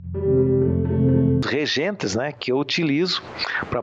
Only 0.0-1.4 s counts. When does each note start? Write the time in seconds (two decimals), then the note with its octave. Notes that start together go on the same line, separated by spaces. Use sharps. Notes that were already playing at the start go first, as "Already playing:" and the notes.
Already playing: F2
0.14 G3
0.26 C3 E3 G#3 C4
0.37 G3
0.61 F2 A3
0.85 A3
0.97 C3 E3 G#3 C4
1.09 A3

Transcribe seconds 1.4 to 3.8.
regentes, né? que eu utilizo para